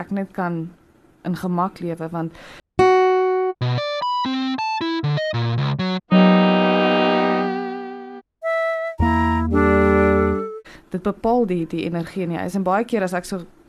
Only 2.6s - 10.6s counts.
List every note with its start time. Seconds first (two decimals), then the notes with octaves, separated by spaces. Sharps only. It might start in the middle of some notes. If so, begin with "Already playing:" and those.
2.79 F#4
3.61 B2
3.78 D5
4.02 B5
4.26 C4
4.59 A5
4.81 E4
5.04 D3
5.17 D#5
5.34 A#2
5.58 C#2
5.79 F#3
6.12 A#2 E3 F#3 B3 D#4 G4
8.43 E5
9.00 E2 A#3 E4 A#5
9.52 G3 D4 A4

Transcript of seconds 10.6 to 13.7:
dit bepaal die die energie in die huis en baie keer as ek so